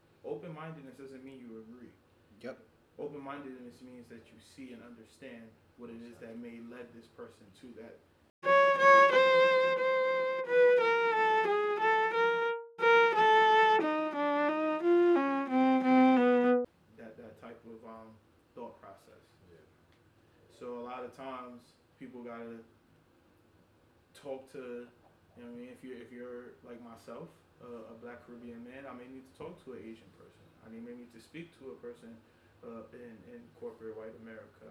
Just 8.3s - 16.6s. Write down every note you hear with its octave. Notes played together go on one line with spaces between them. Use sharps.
C#5
C#5
C5
C5
B4
A#4
A4
G#4
A4
A#4
A#4
A4
D#4
D4
D#4
F4
C#4
C4
C4
B3